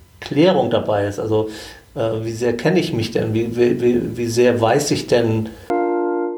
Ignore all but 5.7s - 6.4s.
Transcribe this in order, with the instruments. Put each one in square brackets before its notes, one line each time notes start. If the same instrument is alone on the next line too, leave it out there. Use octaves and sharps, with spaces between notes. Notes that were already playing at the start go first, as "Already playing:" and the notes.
Already playing: [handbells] D4 F4 A#4 F5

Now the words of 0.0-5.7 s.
Klärung dabei ist. Also äh, wie sehr kenne ich mich denn? Wie, wie, wie sehr weiß ich denn,